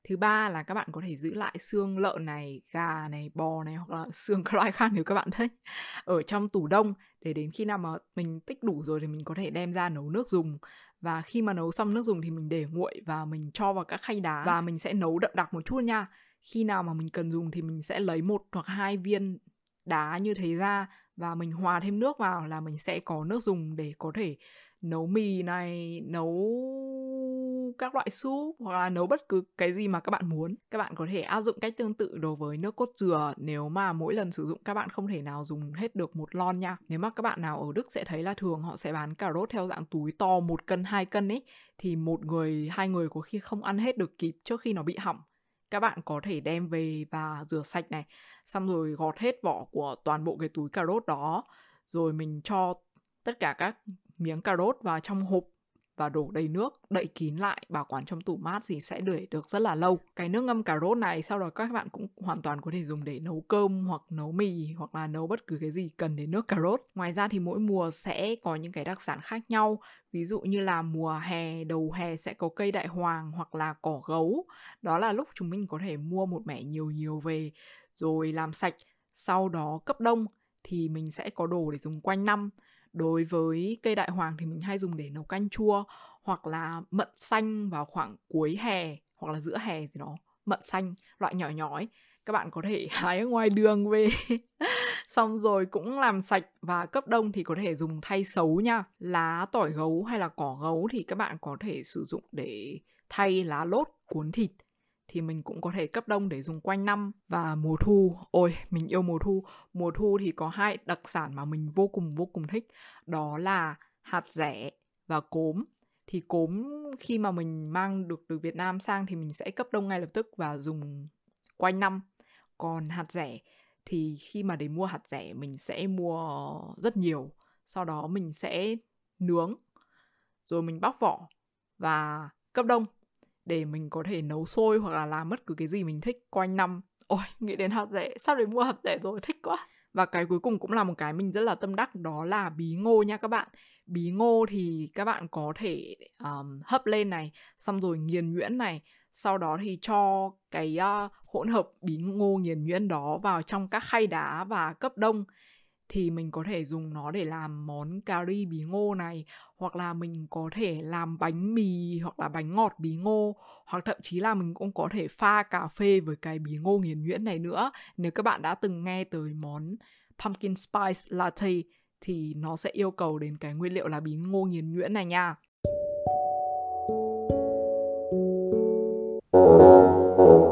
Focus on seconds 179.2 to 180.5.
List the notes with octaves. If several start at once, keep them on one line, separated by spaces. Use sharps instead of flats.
F#2
E2
F#2
F#2
E2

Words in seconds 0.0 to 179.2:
Thứ ba là các bạn có thể giữ lại xương lợn này, gà này, bò này hoặc là xương các loại khác nếu các bạn thích ở trong tủ đông để đến khi nào mà mình tích đủ rồi thì mình có thể đem ra nấu nước dùng và khi mà nấu xong nước dùng thì mình để nguội và mình cho vào các khay đá và mình sẽ nấu đậm đặc một chút nha. Khi nào mà mình cần dùng thì mình sẽ lấy một hoặc hai viên đá như thế ra và mình hòa thêm nước vào là mình sẽ có nước dùng để có thể nấu mì này, nấu các loại súp, hoặc là nấu bất cứ cái gì mà các bạn muốn. Các bạn có thể áp dụng cách tương tự đối với nước cốt dừa. Nếu mà mỗi lần sử dụng, các bạn không thể nào dùng hết được một lon nha. Nếu mà các bạn nào ở đức sẽ thấy là thường họ sẽ bán cà rốt theo dạng túi to một cân, hai cân ấy, thì một người, hai người có khi không ăn hết được kịp trước khi nó bị hỏng. Các bạn có thể đem về và rửa sạch này, xong rồi gọt hết vỏ của toàn bộ cái túi cà rốt đó, rồi mình cho tất cả các miếng cà rốt vào trong hộp và đổ đầy nước, đậy kín lại, bảo quản trong tủ mát thì sẽ để được rất là lâu. Cái nước ngâm cà rốt này sau đó các bạn cũng hoàn toàn có thể dùng để nấu cơm hoặc nấu mì hoặc là nấu bất cứ cái gì cần đến nước cà rốt. Ngoài ra thì mỗi mùa sẽ có những cái đặc sản khác nhau. Ví dụ như là mùa hè, đầu hè sẽ có cây đại hoàng hoặc là cỏ gấu. Đó là lúc chúng mình có thể mua một mẻ nhiều nhiều về rồi làm sạch. Sau đó cấp đông thì mình sẽ có đồ để dùng quanh năm đối với cây đại hoàng thì mình hay dùng để nấu canh chua hoặc là mận xanh vào khoảng cuối hè hoặc là giữa hè gì đó, mận xanh, loại nhỏ nhỏ ấy. Các bạn có thể hái ở ngoài đường về. Xong rồi cũng làm sạch và cấp đông thì có thể dùng thay xấu nha. Lá tỏi gấu hay là cỏ gấu thì các bạn có thể sử dụng để thay lá lốt cuốn thịt thì mình cũng có thể cấp đông để dùng quanh năm. Và mùa thu, ôi, mình yêu mùa thu. Mùa thu thì có hai đặc sản mà mình vô cùng vô cùng thích. Đó là hạt rẻ và cốm. Thì cốm khi mà mình mang được từ Việt Nam sang thì mình sẽ cấp đông ngay lập tức và dùng quanh năm. Còn hạt rẻ thì khi mà để mua hạt rẻ, mình sẽ mua rất nhiều. Sau đó mình sẽ nướng, rồi mình bóc vỏ và cấp đông để mình có thể nấu sôi hoặc là làm bất cứ cái gì mình thích quanh năm. Ôi nghĩ đến hạt rẻ. Sao đến mua hạt rẻ rồi? Thích quá. Và cái cuối cùng cũng là một cái mình rất là tâm đắc đó là bí ngô nha các bạn. Bí ngô thì các bạn có thể um, hấp lên này xong rồi nghiền nhuyễn này. Sau đó thì cho cái uh, hỗn hợp bí ngô nghiền nhuyễn đó vào trong các khay đá và cấp đông thì mình có thể dùng nó để làm món cà ri bí ngô này, hoặc là mình có thể làm bánh mì hoặc là bánh ngọt bí ngô, hoặc thậm chí là mình cũng có thể pha cà phê với cái bí ngô nghiền nhuyễn này nữa. Nếu các bạn đã từng nghe tới món pumpkin spice latte thì nó sẽ yêu cầu đến cái nguyên liệu là bí ngô nghiền nhuyễn này nha.